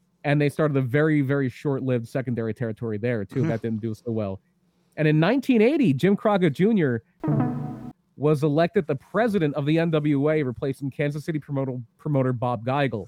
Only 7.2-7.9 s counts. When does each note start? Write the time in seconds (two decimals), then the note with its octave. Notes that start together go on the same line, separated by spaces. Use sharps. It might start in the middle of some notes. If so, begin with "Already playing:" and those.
7.24 D#4
7.28 D3
7.32 A3
7.36 B2
7.40 B3